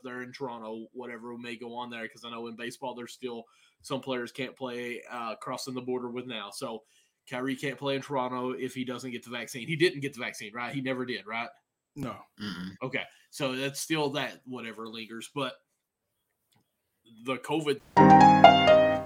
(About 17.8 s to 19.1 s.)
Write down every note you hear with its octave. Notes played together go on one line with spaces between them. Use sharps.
G2 D#3 G3 C4 A#5
G5
G#5
F5
D#5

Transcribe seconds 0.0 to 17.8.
there in Toronto, whatever may go on there, because I know in baseball there's still some players can't play uh, crossing the border with now. So Kyrie can't play in Toronto if he doesn't get the vaccine. He didn't get the vaccine, right? He never did, right? No. Mm-mm. Okay, so that's still that whatever lingers, but the COVID